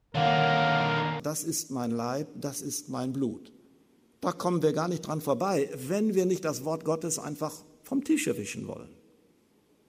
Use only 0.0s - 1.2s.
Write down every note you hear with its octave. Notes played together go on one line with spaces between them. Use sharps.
D3 D#3 A#3 A#4 C#5 F5 F#5